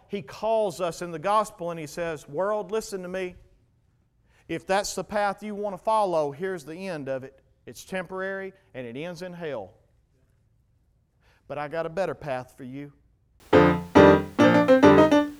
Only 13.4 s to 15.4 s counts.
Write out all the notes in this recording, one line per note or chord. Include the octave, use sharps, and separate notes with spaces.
F2 D3 F3
F2 D#3 G3 D4
A#2 F3 D4
D4
C4
F2 D3 G3 D4
D#4
D4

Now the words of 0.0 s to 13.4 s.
he calls us in the gospel and he says, World, listen to me. If that's the path you want to follow, here's the end of it. It's temporary and it ends in hell. But I got a better path for you.